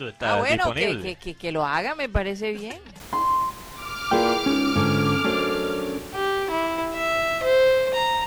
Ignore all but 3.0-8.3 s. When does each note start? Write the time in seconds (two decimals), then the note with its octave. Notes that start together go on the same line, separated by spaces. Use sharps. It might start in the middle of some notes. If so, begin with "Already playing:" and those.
3.13 C6
3.72 D6 F6
4.11 A#2 E4 G#4 B4 G5
4.46 C#2 C#4 D#4
4.76 G#2 D3 C#4
5.24 F#2 A3 C#4 D4 A4 C5
6.14 G4
6.51 E4
6.93 E5
7.43 C5
7.94 A#5